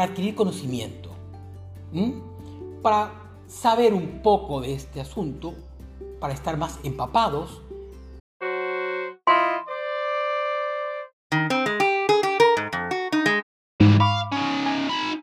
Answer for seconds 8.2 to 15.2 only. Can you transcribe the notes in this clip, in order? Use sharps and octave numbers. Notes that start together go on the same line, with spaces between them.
F#3 F#4 C5
E4 F4 D#5 C6
C5 D5
D#3
C4
G#3
G4
G#4
G4
A#4
G#2
F2
F#4
D#4
G#3
G#2 E3 G3
F5 B5 C#6 D6
C#4 D#4
G#5
D#4 B5